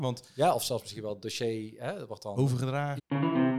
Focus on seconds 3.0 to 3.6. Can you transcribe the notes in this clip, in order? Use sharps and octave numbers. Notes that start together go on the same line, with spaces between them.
C#3
E3
C3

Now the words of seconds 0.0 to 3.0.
Want ja, of zelfs misschien wel het dossier hè, wordt dan overgedragen.